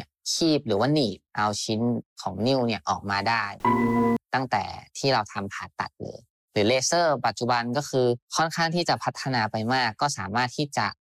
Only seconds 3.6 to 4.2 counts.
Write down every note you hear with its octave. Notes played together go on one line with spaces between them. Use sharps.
A#2 B5
A#3
A#3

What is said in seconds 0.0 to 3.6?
คีบหรือว่าหนีบเอาชิ้นของนิ้วเนี่ยออกมาได้